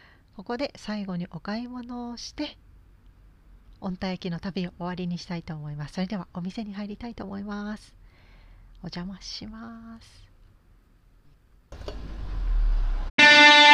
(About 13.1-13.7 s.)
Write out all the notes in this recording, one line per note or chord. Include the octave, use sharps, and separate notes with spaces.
D4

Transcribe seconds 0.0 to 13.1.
ここで最後にお買い物をして御田駅の旅を終わりにしたいと思います。それではお店に入りたいと思います。お邪魔します